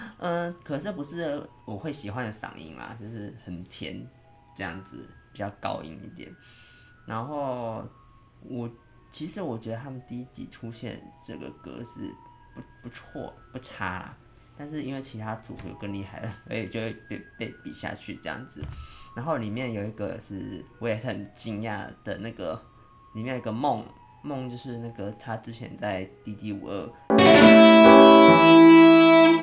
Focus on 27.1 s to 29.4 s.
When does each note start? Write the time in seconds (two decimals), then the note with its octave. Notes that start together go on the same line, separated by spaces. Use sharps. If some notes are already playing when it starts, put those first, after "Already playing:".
Already playing: A3 C#4 G4 B4
27.19 F#4
27.27 E4
27.35 D4
27.41 A3 E4
27.84 C#4 G4 B4
28.28 E3